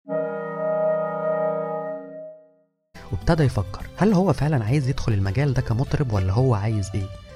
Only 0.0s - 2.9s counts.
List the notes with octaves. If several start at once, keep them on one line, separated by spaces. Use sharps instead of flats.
E3 G3 C#4 A#4 D#5